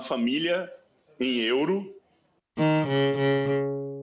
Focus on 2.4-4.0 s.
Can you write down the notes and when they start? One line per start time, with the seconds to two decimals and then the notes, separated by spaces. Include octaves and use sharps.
2.58 D#3
2.88 C#3
3.18 C#3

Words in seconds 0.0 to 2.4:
família em euro,